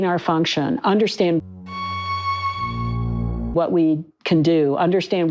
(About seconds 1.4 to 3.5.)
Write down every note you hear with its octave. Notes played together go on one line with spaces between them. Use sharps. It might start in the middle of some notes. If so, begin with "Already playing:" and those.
Already playing: F#2
C#6
A#1 A#2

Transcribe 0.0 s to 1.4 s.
our function, understand